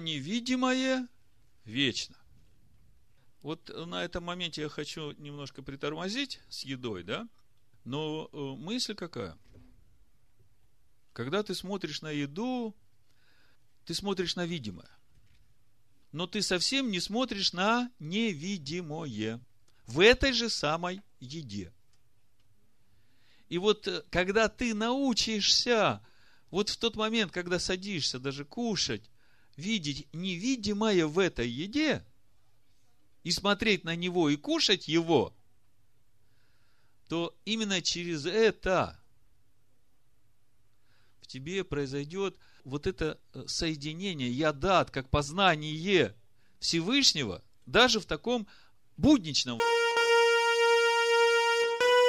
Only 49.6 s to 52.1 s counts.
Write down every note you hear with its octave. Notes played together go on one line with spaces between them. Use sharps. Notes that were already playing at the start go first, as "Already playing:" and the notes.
Already playing: A#4
A#4
B4